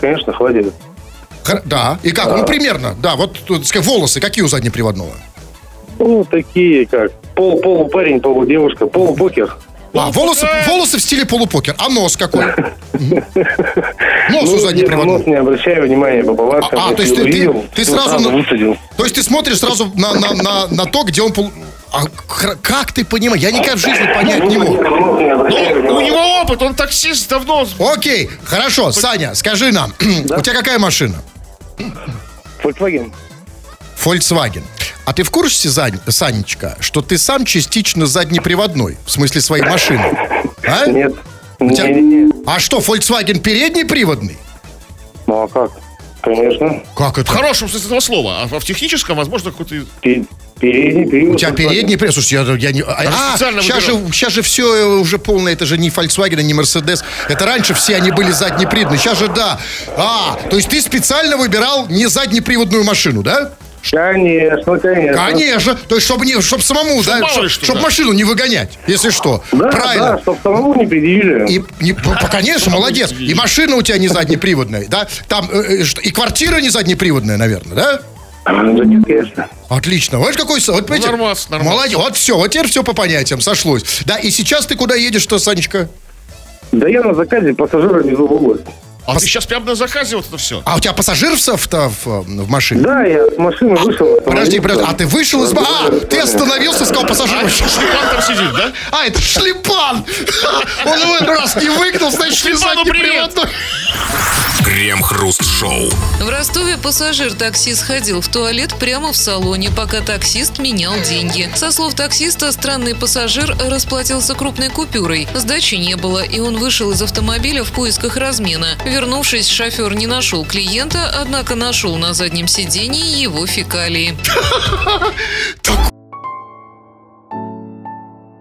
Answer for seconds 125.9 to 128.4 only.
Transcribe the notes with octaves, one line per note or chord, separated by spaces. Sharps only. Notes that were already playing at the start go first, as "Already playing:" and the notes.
Already playing: A2 C#4
C#6
C6
A2 F#3 A3 C#4 A5
A5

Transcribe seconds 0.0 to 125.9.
конечно, хватит. Хор- Да, и как? Ну, примерно, да, вот, тут, сказать, волосы какие у заднеприводного? Ну, такие как пол, полупарень, полудевушка, полупокер. А, волосы, волосы в стиле полупокер. А нос какой? Нос у Ну, заднеприводного. нос не обращаю внимания повадкам. А, а, то есть ты- сразу. То есть ты смотришь сразу на, то, где он... А как ты понимаешь? Я никогда в жизни понять не мог. Не обращаю Ну, у него опыт, он таксист давно... Окей, хорошо, Саня, скажи нам, у тебя какая машина? Volkswagen. Volkswagen. А ты в курсе, Зань- Санечка, что ты сам частично заднеприводной, в смысле своей машины? А? Нет. тебя- Не-не-не. А что, Volkswagen переднеприводный? Ну, а как? Конечно. Как В это? хорошем смысле этого слова, а в техническом, возможно, какой-то... Пе- Передний привод. У тебя передний привод. Слушай, я, я не... А, специально сейчас же, сейчас же все уже полное. Это же не Volkswagen, не Mercedes. Это раньше все они были заднеприводные. Сейчас же да. А, то есть ты специально выбирал не заднеприводную машину, да? Конечно, конечно. Конечно. То есть, чтобы, не, чтобы самому, да, мало ли чтоб- что, чтоб да. машину не выгонять, если что. Да, Правильно. да, чтобы самому не предъявили. И, не- конечно, молодец. И машина у тебя не заднеприводная, да? Там э, э, и квартира не заднеприводная, наверное, да? Да нет, конечно. Отлично. Вот какой... Вот, понимаете, нормас, нормас. Молодец. Вот все. Вот теперь все по понятиям сошлось. Да, и сейчас ты куда едешь-то, Санечка? Да я на заказе пассажира везу в область. А ты сейчас прямо на заказе вот это все. А у тебя пассажир в, в, в, в машине? Да, я с машины вышел. Подожди, подожди, а ты вышел из... А, ты остановился, сказал пассажир. Шлепан там сидит, да? А, это шлепан! Он его раз не выгнал, значит, не Шлепану привет! заднеприводной. Крем-хруст-шоу. В Ростове пассажир такси сходил в туалет прямо в салоне, пока таксист менял деньги. Со слов таксиста, странный пассажир расплатился крупной купюрой. Сдачи не было, и он вышел из автомобиля в поисках размена. Вернувшись, шофер не нашел клиента, однако нашел на заднем сидении его фекалии. Так